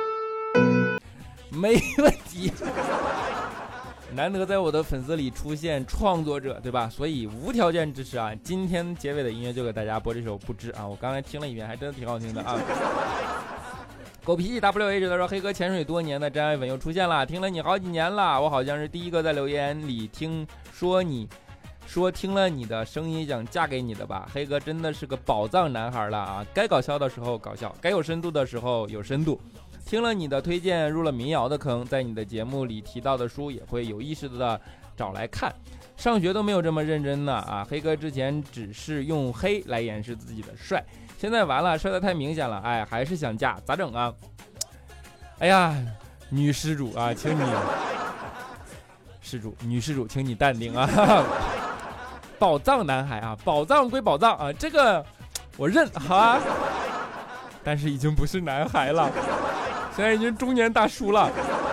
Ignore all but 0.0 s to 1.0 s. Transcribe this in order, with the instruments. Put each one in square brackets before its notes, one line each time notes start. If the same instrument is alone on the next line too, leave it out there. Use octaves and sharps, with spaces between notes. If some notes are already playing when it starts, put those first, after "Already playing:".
Already playing: [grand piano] A4
[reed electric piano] B2 F#3 B3 [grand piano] B4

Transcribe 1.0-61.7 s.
没问题。难得在我的粉丝里出现创作者，对吧？所以无条件支持啊！今天结尾的音乐就给大家播这首《不知》啊，我刚才听了一遍，还真的挺好听的啊。狗脾气 W H 他说：“黑哥潜水多年的真爱粉又出现了，听了你好几年了，我好像是第一个在留言里听说你 说听了你的声音想嫁给你的吧？黑哥真的是个宝藏男孩了啊！该搞笑的时候搞笑，该有深度的时候有深度。听了你的推荐，入了民谣的坑，在你的节目里提到的书也会有意识的找来看。上学都没有这么认真呢啊！黑哥之前只是用黑来掩饰自己的帅。”现在完了，帅的太明显了，哎，还是想嫁，咋整啊？哎呀，女施主啊，请你，施主，女施主，请你淡定啊！宝藏男孩啊，宝藏归宝藏啊，这个我认，好啊。但是已经不是男孩了，现在已经中年大叔了，